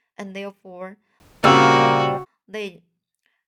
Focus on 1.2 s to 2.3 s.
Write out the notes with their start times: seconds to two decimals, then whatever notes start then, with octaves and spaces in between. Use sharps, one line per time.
1.44 A#2 C#3 G3 A#3 C4 F#4 E6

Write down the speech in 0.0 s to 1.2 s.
and therefore